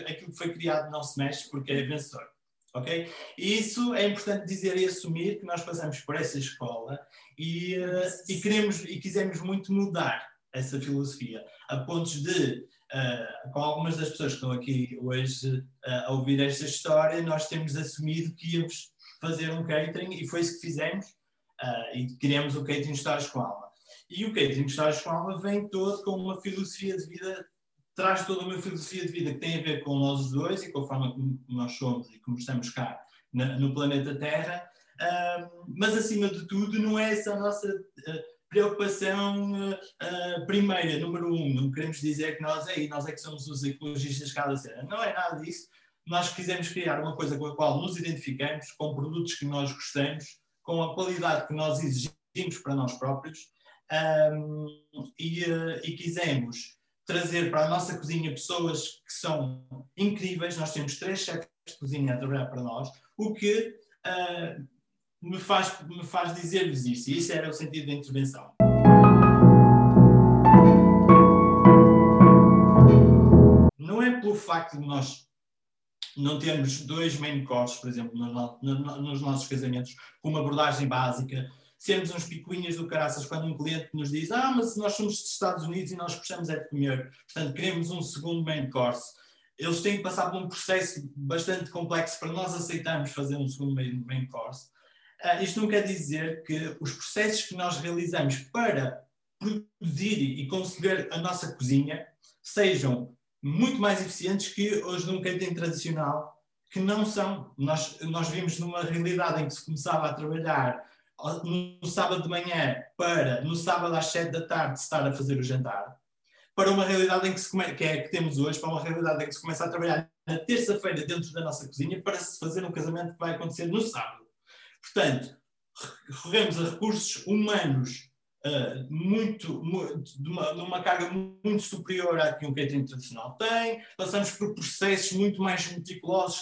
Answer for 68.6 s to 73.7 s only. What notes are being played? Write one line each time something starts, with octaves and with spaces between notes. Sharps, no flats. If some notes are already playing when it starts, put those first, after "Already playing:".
Already playing: B1 B2 G#3 E5
B1 B2 G#3 G#5
D#6
D#6
B1 B2 G#3
B1 B2 G#3
A5
F#2 E3 A3 B5
F#2 E3 A3 C#6
F#2 E3 A3 B5
F#2 E3 A3 C#6
E1 E2 B2 A3
E1 E2 B2 A3